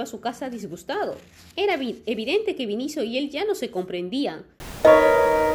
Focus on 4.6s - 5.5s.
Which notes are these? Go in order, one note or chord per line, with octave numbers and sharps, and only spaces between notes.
D#4 A#4 B4 C#5 D#5